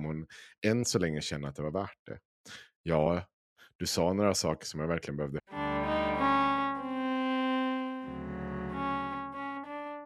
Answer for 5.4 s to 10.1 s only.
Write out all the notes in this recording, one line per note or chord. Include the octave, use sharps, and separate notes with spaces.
D2 D3 G3 D4
D#4
C#4
C4
D2 C#3 F#3
C#4
C#4
D4